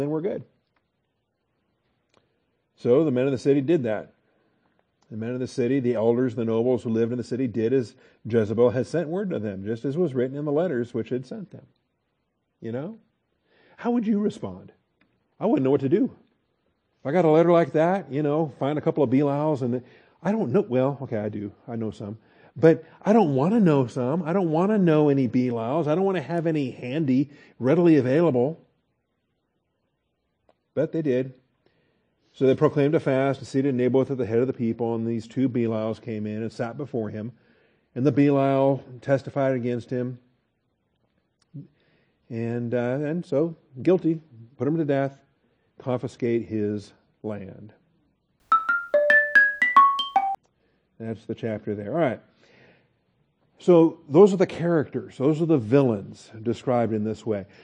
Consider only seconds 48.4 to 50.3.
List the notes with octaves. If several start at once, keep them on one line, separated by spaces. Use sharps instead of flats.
E6
F6
D5
A6
G#6
B6
C#6
G7
G5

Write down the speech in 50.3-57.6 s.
That's the chapter there. All right. So, those are the characters, those are the villains described in this way.